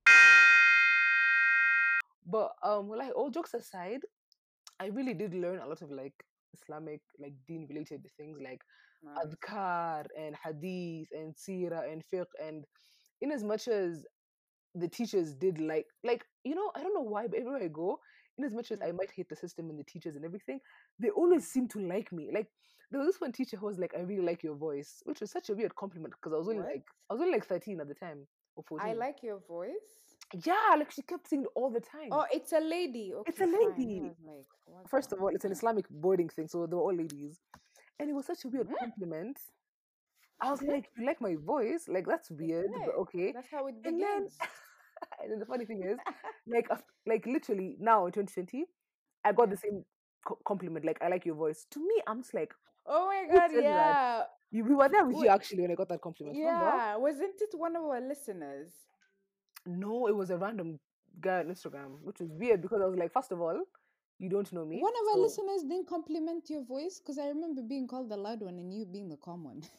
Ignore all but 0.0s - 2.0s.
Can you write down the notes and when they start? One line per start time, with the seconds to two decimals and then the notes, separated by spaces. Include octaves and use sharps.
0.06 F6 G6 A#6 C7 D#7